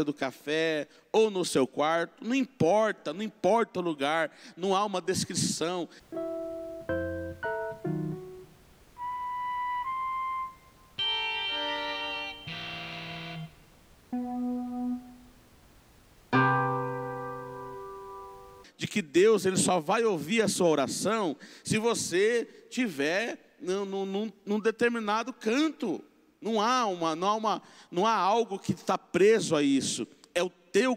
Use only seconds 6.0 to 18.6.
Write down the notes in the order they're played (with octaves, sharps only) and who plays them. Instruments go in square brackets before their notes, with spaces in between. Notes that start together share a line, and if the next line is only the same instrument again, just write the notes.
[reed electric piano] E4 F#4 E5
F2 E4 C5 G6
A4 E5 A#5 F#6
D#3 F#3 D#4 F4 F#4
F#4
[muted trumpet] B5
C6
[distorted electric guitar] G4 [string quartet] A4 A#5 [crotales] G7
[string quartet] D4 A#4 A#5
[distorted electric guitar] E3 G4 [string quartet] F5
[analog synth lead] B3
[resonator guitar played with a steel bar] C3 [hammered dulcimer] G4 B4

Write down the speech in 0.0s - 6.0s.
do café, ou no seu quarto, não importa, não importa o lugar, não há uma descrição